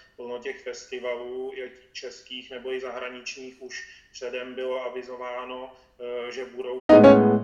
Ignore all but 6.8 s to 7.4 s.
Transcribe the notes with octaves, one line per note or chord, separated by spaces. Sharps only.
A2 G#3 B3 D#4 D#5
C#4 C#5